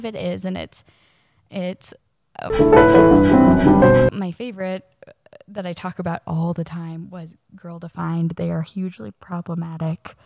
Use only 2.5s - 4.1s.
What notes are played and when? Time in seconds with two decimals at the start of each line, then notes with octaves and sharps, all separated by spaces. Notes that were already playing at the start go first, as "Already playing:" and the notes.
Already playing: A4
2.59 D3 A3 E4
2.73 A4
2.76 A2 B4
2.94 E3 A3 B4
3.11 G2
3.29 E3 G3 C4
3.47 F#2
3.65 D3 G3 D4
3.82 B2 C5